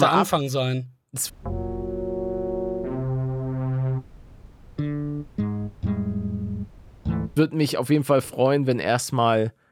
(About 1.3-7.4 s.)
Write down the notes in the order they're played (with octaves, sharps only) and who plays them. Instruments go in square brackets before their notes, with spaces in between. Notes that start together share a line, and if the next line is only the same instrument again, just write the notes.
[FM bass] F1 [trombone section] A#2 F#3
[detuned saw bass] C3
[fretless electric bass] D3
G#2 G#3
F2 A2 G3 G#3
D2 G#2 E3 A3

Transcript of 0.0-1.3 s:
der ab. Anfang sein. es